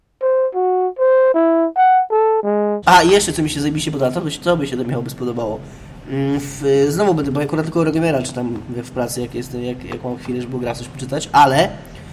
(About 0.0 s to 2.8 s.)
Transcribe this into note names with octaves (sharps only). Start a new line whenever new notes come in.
C5
F#4
C5
E4
F#5
A4
G#3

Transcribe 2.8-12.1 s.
A, jeszcze co mi się zajebiście podoba, to by, się- to by się do Michał by spodobało. Mm, W, znowu będę, bo akurat tylko Rogemera czytam w pracy, jak jestem, jak, jak mam chwilę, żeby gra coś poczytać, ale